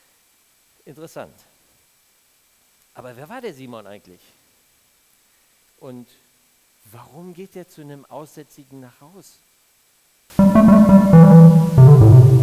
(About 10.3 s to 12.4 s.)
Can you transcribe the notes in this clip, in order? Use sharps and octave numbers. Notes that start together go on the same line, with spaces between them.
G3
A3
G3
A3
G3
E3
G3
E3
C3
D3
A2
C3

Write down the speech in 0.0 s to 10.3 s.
Interessant. Aber wer war der Simon eigentlich? Und warum geht er zu einem Aussätzigen nach Haus?